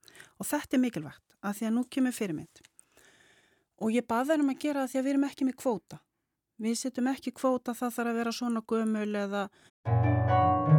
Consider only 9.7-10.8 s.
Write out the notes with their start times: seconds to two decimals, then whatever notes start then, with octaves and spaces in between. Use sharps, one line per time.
9.85 F#2 A#2
10.03 D4 E4 D5
10.27 B4 C#5 F#5 A#5 B5 C#6
10.41 F3
10.65 D3 D#3